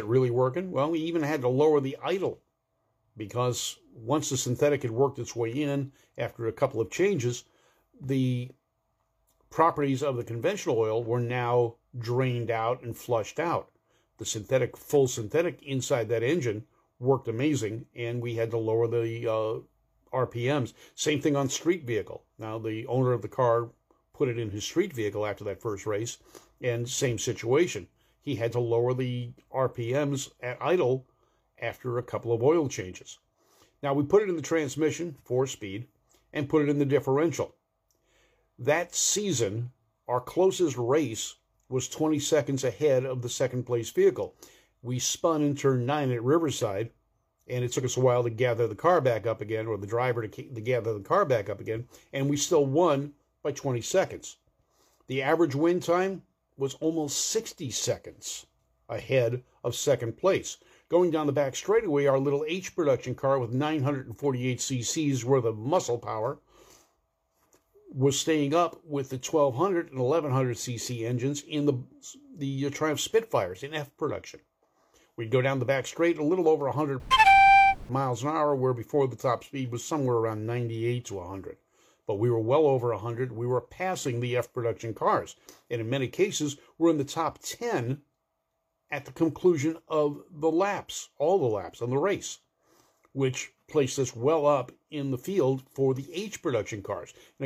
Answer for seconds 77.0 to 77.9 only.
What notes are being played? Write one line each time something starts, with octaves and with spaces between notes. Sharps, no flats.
C6
A5
G5